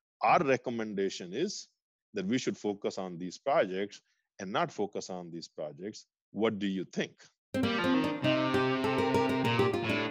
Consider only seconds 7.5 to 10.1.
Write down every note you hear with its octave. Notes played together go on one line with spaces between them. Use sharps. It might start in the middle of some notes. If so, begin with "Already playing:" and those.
C4
G3 A#3
F3
C4
D#3
D4
C3 D#4
G4
A4
A#4
A#4
A#4
A#2 A#4
G4
F4
A2
D4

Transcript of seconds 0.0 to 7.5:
Our recommendation is that we should focus on these projects and not focus on these projects what do you think